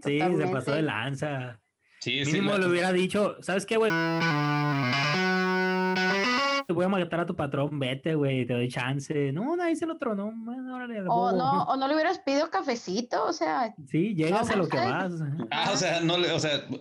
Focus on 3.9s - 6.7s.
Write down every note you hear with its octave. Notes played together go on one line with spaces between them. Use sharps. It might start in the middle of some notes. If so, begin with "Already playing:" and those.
Already playing: E3
E3
D3
C#3
B2
C#3
D3
F#3
F#3
G3
B3
C#4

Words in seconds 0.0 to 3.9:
Totalmente. Sí, se pasó de lanza. Sí, Mínimo le hubiera dicho, ¿sabes qué, güey?